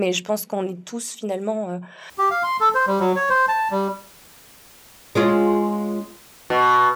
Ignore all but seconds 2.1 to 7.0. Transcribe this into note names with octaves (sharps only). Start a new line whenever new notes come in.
G4
F5
C6
A4
C5
G3
F#3
C#5
C5
A5
G3
G#3 C#4 F4
B2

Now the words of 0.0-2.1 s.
Mais je pense qu'on est tous finalement,